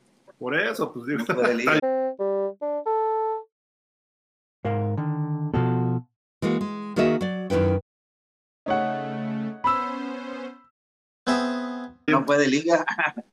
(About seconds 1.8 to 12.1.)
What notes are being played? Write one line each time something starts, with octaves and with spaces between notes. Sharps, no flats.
C4
G3
D4
A4
G#2 A#4 F5
D3 D#3
B2 F3 B3 F#4 A4
E3 G#3 A#3 F#4
G#3
D#3 A#3 F#4 G#4 D#5 E5
F#3 D5
F#2 D#3 E4 B4 G5
C#3 A3 D#4 C#5 F#5
B3 C#4 C5 B5 E6
B3 C4 G#4 D#5 E5